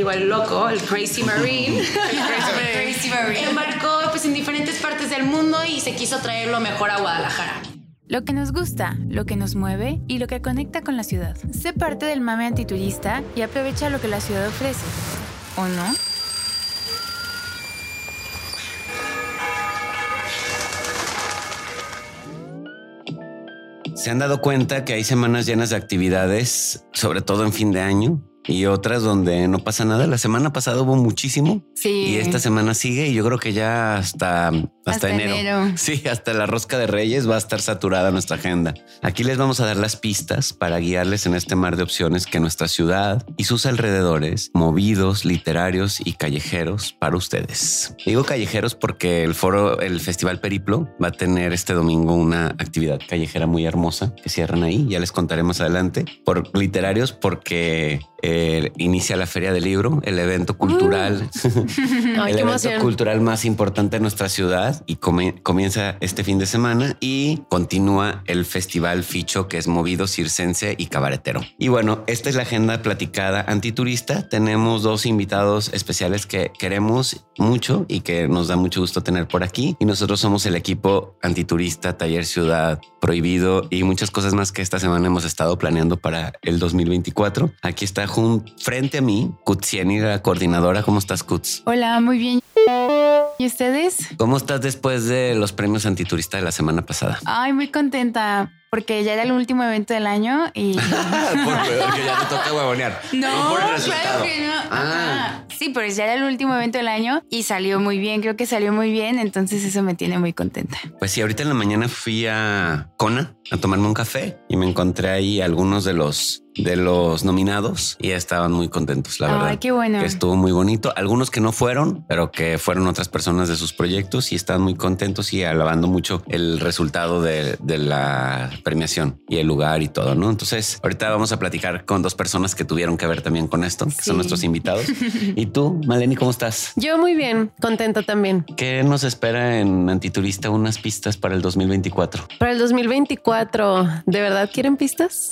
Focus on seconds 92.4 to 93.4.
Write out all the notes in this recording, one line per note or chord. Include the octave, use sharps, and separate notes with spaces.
A4
B3
B3
D4